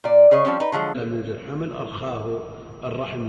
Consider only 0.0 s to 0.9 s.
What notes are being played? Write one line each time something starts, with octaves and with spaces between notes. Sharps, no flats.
A#2 D5
C#3 G#4 C#5 D#5
F3 G3 C4 C#4
D#4 B4
D3 F3 F#3 G#3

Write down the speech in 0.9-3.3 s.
لم يوجد حمل أرخاه الرحم